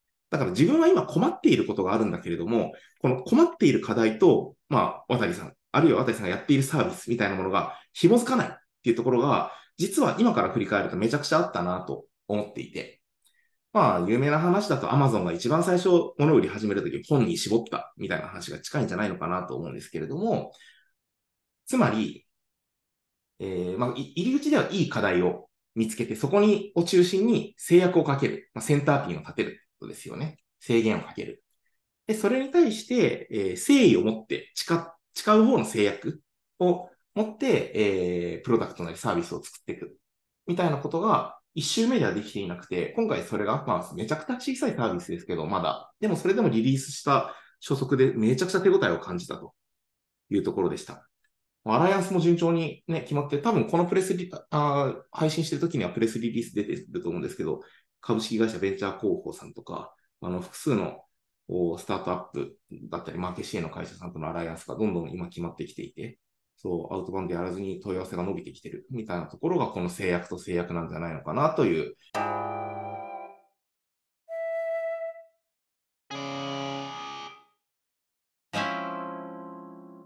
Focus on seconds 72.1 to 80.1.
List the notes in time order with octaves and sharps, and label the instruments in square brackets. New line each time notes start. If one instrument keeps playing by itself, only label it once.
[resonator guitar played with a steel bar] G#2 [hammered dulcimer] F3 G3 E4 [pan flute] G5
[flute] E5
[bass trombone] C#3 [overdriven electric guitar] G#4 D5
[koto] F3 G#3 C4 C#4 E4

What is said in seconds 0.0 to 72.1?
だから自分は今困っていることがあるんだけれども、この困っている課題と、まあ、渡さん、あるいは渡さんがやっているサービスみたいなものが紐づかないっていうところが、実は今から振り返るとめちゃくちゃあったなと思っていて。まあ、有名な話だと Amazon が一番最初物売り始めるとき本に絞ったみたいな話が近いんじゃないのかなと思うんですけれども、つまり、えー、まあ、入り口ではいい課題を見つけて、そこに、を中心に制約をかける。まあ、センターピンを立てることですよね。制限をかける。で、それに対して、えー、誠意を持って誓、誓う方の制約を持って、えー、プロダクトなりサービスを作っていく。みたいなことが、一周目ではできていなくて、今回それが、まあ、めちゃくちゃ小さいサービスですけど、まだ。でもそれでもリリースした初速でめちゃくちゃ手応えを感じたというところでした。アライアンスも順調にね、決まって、多分このプレスリ、あ配信してる時にはプレスリリース出てると思うんですけど、株式会社ベンチャー広報さんとか、あの、複数のスタートアップだったり、マーケシエの会社さんとのアライアンスがどんどん今決まってきていて、そう、アウトバンドやらずに問い合わせが伸びてきてるみたいなところが、この制約と制約なんじゃないのかなという、